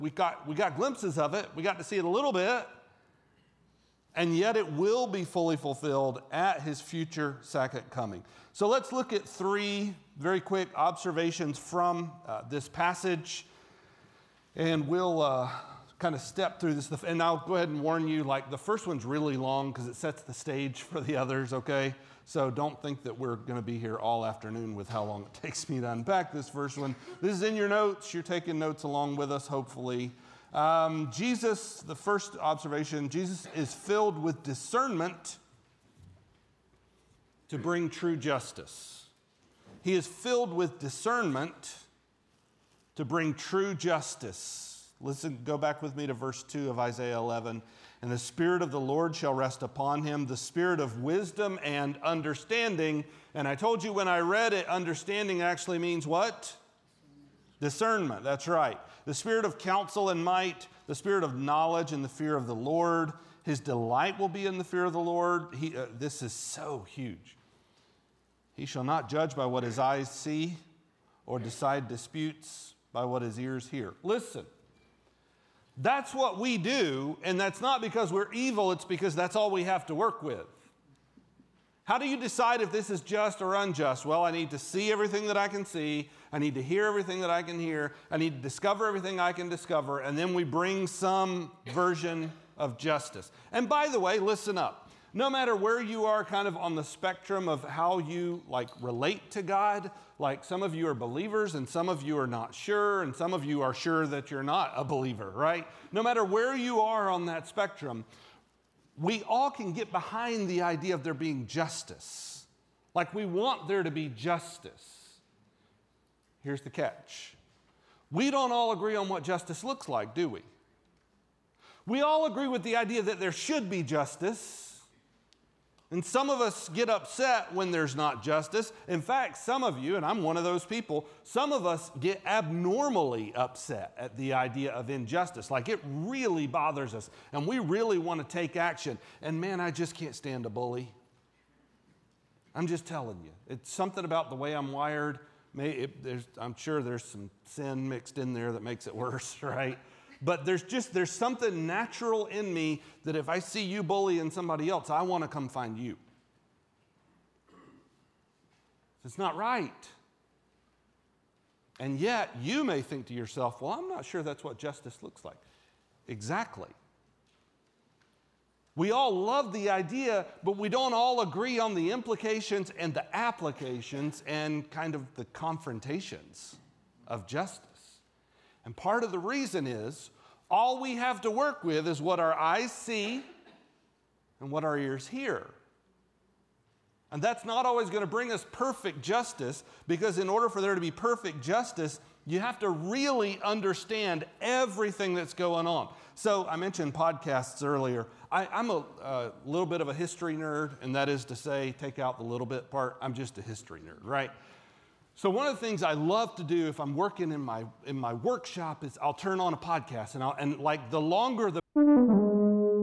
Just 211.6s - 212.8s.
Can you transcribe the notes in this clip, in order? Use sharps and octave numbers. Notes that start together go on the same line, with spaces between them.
D4
D4
B3
A3
G3
G#3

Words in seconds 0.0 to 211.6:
We got, we got glimpses of it, we got to see it a little bit. And yet it will be fully fulfilled at his future second coming. So let's look at three very quick observations from uh, this passage. And we'll uh, kind of step through this. And I'll go ahead and warn you like the first one's really long because it sets the stage for the others, okay? So don't think that we're going to be here all afternoon with how long it takes me to unpack this first one. This is in your notes. You're taking notes along with us, hopefully. Um, Jesus, the first observation, Jesus is filled with discernment to bring true justice. He is filled with discernment to bring true justice. Listen, go back with me to verse 2 of Isaiah 11 and the Spirit of the Lord shall rest upon him, the Spirit of wisdom and understanding. And I told you when I read it, understanding actually means what? Discernment, that's right. The Spirit of counsel and might, the Spirit of knowledge and the fear of the Lord. His delight will be in the fear of the Lord. He, uh, this is so huge. He shall not judge by what his eyes see or decide disputes by what his ears hear. Listen. That's what we do, and that's not because we're evil, it's because that's all we have to work with. How do you decide if this is just or unjust? Well, I need to see everything that I can see. I need to hear everything that I can hear. I need to discover everything I can discover. And then we bring some version of justice. And by the way, listen up. No matter where you are kind of on the spectrum of how you like relate to God, like some of you are believers and some of you are not sure and some of you are sure that you're not a believer, right? No matter where you are on that spectrum, we all can get behind the idea of there being justice. Like we want there to be justice. Here's the catch we don't all agree on what justice looks like, do we? We all agree with the idea that there should be justice. And some of us get upset when there's not justice. In fact, some of you, and I'm one of those people, some of us get abnormally upset at the idea of injustice. Like it really bothers us, and we really want to take action. And man, I just can't stand a bully. I'm just telling you. It's something about the way I'm wired. It, I'm sure there's some sin mixed in there that makes it worse, right? But there's just there's something natural in me that if I see you bullying somebody else, I want to come find you. It's not right. And yet, you may think to yourself, well, I'm not sure that's what justice looks like. Exactly. We all love the idea, but we don't all agree on the implications and the applications and kind of the confrontations of justice. And part of the reason is all we have to work with is what our eyes see and what our ears hear. And that's not always going to bring us perfect justice because, in order for there to be perfect justice, you have to really understand everything that's going on. So, I mentioned podcasts earlier. I, am a, a little bit of a history nerd, and that is to say, take out the little bit part. I'm just a history nerd, right? So one of the things I love to do if I'm working in my in my workshop is I'll turn on a podcast and I'll and like the longer the